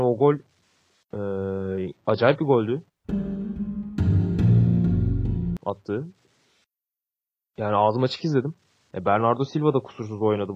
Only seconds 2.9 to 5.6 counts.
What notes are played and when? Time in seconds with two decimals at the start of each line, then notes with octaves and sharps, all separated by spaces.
3.09 G3 A3
3.56 G#3
3.98 G1 F2
4.38 F2 A#2
4.84 F#1
5.25 F2